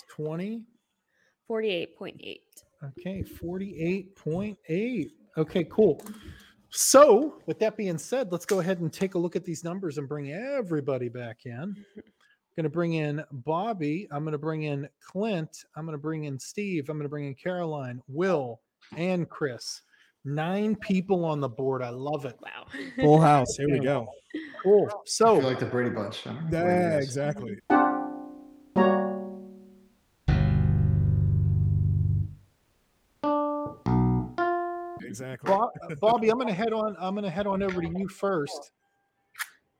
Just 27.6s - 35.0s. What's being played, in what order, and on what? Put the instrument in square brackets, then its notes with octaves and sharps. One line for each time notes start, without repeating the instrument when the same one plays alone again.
[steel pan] C4 D4 F4 G4 F#5 A5
G3 A#3 F#4 C#5 A#5
[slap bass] G1 D#2 B2
[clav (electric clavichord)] D4
B1
F4